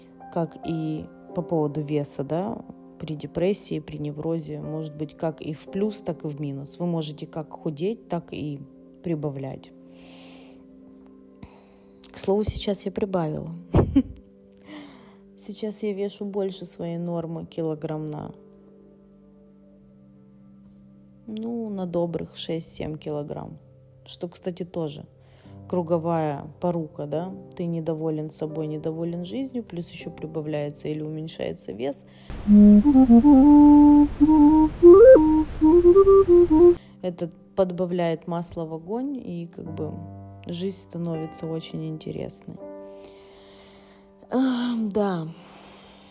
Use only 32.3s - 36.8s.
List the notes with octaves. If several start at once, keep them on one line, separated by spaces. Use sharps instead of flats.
G#3
D4
C4
A#3
D4
C4
D4
D4
D#4
D4
D#4
F4
G4
A#4
C5
D#4
D#4
F4
F4
G4
G4
F4
D#4
F4